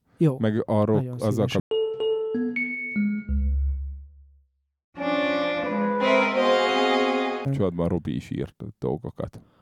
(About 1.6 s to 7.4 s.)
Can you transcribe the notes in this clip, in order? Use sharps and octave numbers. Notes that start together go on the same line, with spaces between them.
A4
A4
B3
C#7
G#3
C#2
F3 C#4 D4
G#3 B4
C4 A#4 D#5 E5
B3 F#4 G#4 C5 D#5 F5
C4